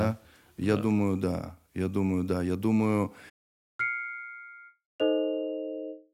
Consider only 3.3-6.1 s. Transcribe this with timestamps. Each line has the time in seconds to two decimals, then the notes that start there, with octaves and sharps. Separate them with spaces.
3.79 F6 C7 C#7
5.00 D#4 A4 C5 D#5 F7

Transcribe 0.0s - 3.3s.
да. Я да. думаю, да. Я думаю, да. Я думаю,